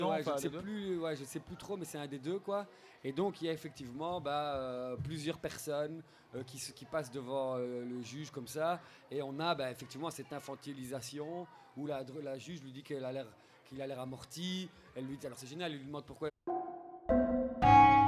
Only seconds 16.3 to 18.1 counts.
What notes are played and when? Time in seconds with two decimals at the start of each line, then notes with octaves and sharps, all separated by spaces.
16.47 F4 F5 F#5
17.09 A#3 B3 C5 E5
17.62 G#2 C#4 F#5 G#5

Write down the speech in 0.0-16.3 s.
non ouais, Enfin, je ne sais plus, ouais, je sais plus trop, mais c'est un des deux quoi. Et donc il y a effectivement bah, euh, plusieurs personnes euh, qui, se- qui passent devant le juge comme ça, et on a bah, effectivement cette infantilisation où la juge lui dit qu'elle a l'air qu'il a l'air amorti. Elle lui dit alors c'est génial, elle lui demande pourquoi.